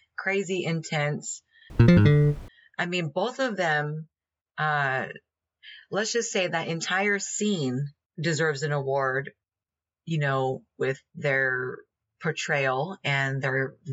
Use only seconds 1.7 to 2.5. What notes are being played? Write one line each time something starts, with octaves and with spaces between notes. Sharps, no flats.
A#2
F3
G#2
D3